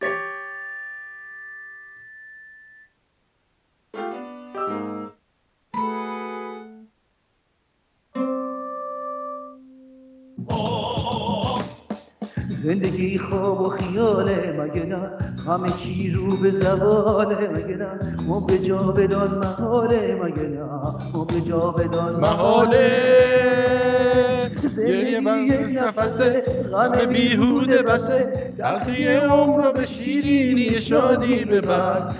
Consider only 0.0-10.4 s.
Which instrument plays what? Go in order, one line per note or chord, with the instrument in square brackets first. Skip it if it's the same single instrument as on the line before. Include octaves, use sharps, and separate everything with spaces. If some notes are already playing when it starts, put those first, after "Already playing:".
[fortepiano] G4 C#5 [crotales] A6 B6
[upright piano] A3 F4 G4
B3 D4
[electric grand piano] G4 D#5 E6
[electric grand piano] G#2 [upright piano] A#3 D#4
[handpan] A3 [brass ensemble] F#4 G#4 B4 [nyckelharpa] A4 F#5 [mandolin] B5
[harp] C4 [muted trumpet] D5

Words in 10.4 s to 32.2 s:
زندگی خواب و خیاله مگه نه؟ همه چی رو به زواله مگه نه؟ ما به جا بدان محاله مگه نه؟ ما به جا بدان محاله. گریه من نفسه. غم بیهوده بسه. تلخی عمر رو به شیرینی شادی ببر